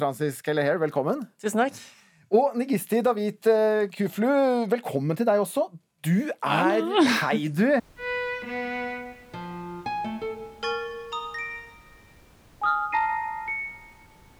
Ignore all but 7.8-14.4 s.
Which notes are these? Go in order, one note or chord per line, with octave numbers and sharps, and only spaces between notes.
B4
B3
F3
G#5
A3
A4
A#4 G#5 C#6 A6
A#5 D#6
A#6 D7
G#5 D#6 F6
A5 A#5 A#6 C7 D#7
C#7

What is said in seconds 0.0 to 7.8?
Francis Kelleher, velkommen. Tusen takk. Og Nigisti David Kuflu, velkommen til deg også. Du er Hei, du.